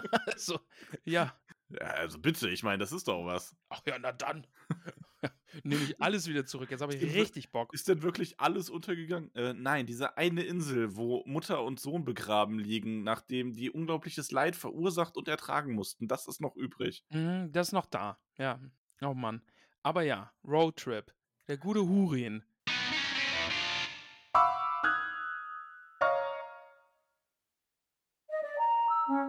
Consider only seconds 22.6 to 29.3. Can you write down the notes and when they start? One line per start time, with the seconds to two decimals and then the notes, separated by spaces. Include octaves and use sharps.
22.68 B3 D#4
22.93 C#4 D#4
23.15 C4 C#4
23.33 E2
23.51 D4 F4
24.34 F5 F#5 B5 C#6 D6 E6
24.83 D#6 F6 F#6 G#6
26.01 C#5 D#5 F5 A#5 C#6 F6
28.30 D#5
28.43 D5
28.59 A#5
28.90 E6
29.07 C#4